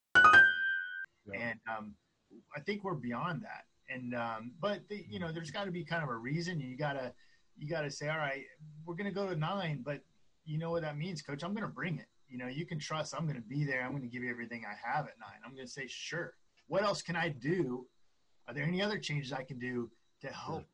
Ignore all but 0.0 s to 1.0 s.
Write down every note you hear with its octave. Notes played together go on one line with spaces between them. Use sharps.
F#6
D#6
G6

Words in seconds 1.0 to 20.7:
Yeah. And um, I think we're beyond that. And um, but the, you know, there's got to be kind of a reason. You gotta you gotta say, all right, we're gonna go to nine, but you know what that means, coach. I'm gonna bring it. You know, you can trust. I'm gonna be there. I'm gonna give you everything I have at nine. I'm gonna say, sure. What else can I do? Are there any other changes I can do to help sure.